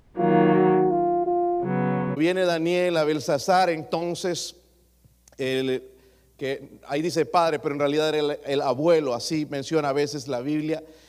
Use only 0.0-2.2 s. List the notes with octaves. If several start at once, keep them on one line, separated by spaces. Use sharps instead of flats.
D#3 F#3 A#3 F4
F#4
F4
F4
C#3 F#3 B3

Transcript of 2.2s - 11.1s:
viene Daniel a Belsasar, entonces el, que ahí dice padre, pero en realidad era el, abuelo, así menciona a veces la Biblia,